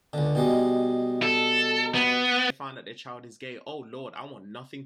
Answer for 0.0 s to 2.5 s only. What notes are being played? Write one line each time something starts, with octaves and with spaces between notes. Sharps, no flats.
C#2 D3
B2 G3 G#3
A4
B3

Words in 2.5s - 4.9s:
find that their child is gay, oh Lord, I want nothing